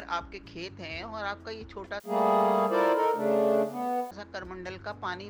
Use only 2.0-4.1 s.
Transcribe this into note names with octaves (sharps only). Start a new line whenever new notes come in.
G3 A3 A#3 G#4
E4 F4 A4 A#4 C5 D5
D#4 A4 A#4
C#3 A3 D4
B3